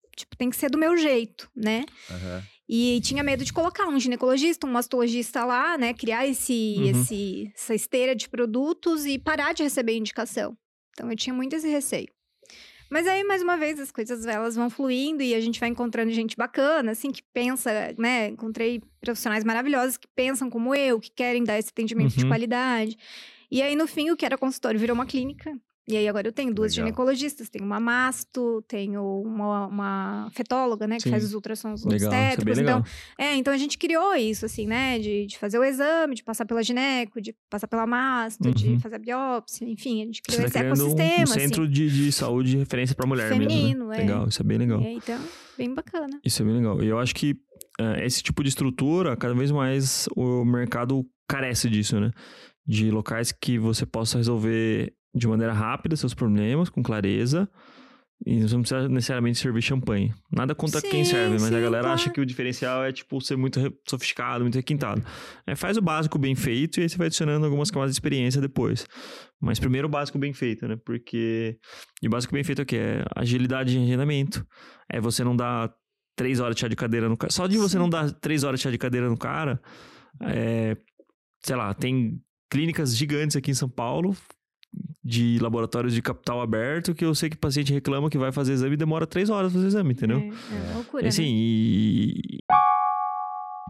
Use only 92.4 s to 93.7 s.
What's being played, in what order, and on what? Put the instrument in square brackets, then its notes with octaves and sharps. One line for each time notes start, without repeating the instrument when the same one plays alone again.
[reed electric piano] F#5 G#5 C#6 D6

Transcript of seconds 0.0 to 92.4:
tipo, tem que ser do meu jeito, né? Aham. E tinha medo de colocar um ginecologista, um mastologista lá, né? Criar esse, Uhum. esse, essa esteira de produtos e parar de receber indicação. Então eu tinha muito esse receio. Mas aí, mais uma vez, as coisas elas vão fluindo e a gente vai encontrando gente bacana, assim, que pensa, né? Encontrei profissionais maravilhosos que pensam como eu, que querem dar esse atendimento de Uhum. qualidade. E aí, no fim, o que era consultório virou uma clínica. E aí, agora eu tenho duas Legal. ginecologistas, tenho uma masto, tenho uma, uma fetóloga, né? Que Sim. faz os ultrassons Legal, é obstétricos. legal. Então, é, então a gente criou isso, assim, né? De, de fazer o exame, de passar pela gineco, de passar pela masto, Uhum. de fazer a biópsia, enfim, a gente Você criou tá esse criando um, um ecossistema, centro de, de saúde de referência pra mulher Feminino, mesmo, é. né? Legal, isso é bem legal. assim. É, então, bem bacana. Isso é bem legal. E eu acho que eh, esse tipo de estrutura, cada vez mais o mercado carece disso, né? De locais que você possa resolver de maneira rápida seus problemas, com clareza. E não precisa necessariamente servir champanhe. Nada contra Sim, quem serve, mas a sim, galera claro. acha que o diferencial é, tipo, ser muito sofisticado, muito requintado. É, faz o básico bem feito e aí você vai adicionando algumas camadas de experiência depois. Mas primeiro o básico bem feito, né? Porque. E o básico bem feito é o quê? É agilidade de agendamento. É você não dar três horas de chá de cadeira no cara. Só de você Sim. não dar três horas de chá de cadeira no cara, é, sei lá, tem clínicas gigantes aqui em São Paulo de laboratórios de capital aberto que eu sei que o paciente reclama que vai fazer exame e demora três horas fazer exame, entendeu? É, é loucura, E assim, né? e,